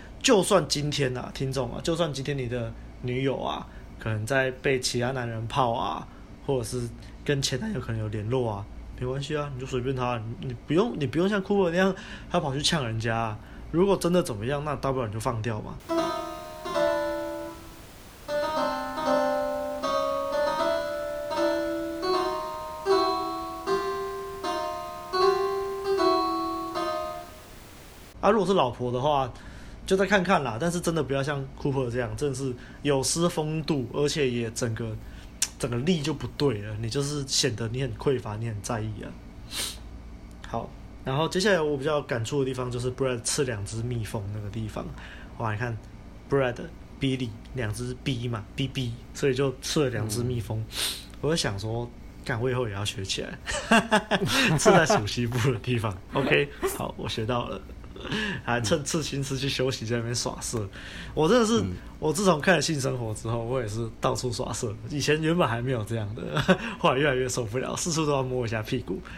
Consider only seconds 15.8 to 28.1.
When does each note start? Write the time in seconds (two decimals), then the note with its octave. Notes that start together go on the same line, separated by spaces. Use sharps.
15.89 E4
15.98 D#4 F4
16.65 F4
16.74 D4 E4
18.28 D4
18.43 D#4
18.56 C4 D4
18.97 D#4
19.06 C4 D4
19.83 C#4 D#4
20.32 D4
20.47 D#4
20.59 D4 E4
21.31 D#4
21.36 D4 E4
22.03 F#4
22.13 D#4 F4
22.86 G4
22.90 E4 F#4
23.67 F4 G4
24.44 D#4 F4
25.13 F#4
25.21 F4 G4
25.85 G4
25.98 E4 F#4
26.75 D#4 F4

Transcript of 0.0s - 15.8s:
就算今天啊，听众啊，就算今天你的女友啊，可能在被其他男人泡啊，或者是跟前男友可能有联络啊，没关系啊，你就随便他，你不用你不用像 Cooper 那样，他跑去呛人家、如果真的怎么样，那大不了你就放掉嘛。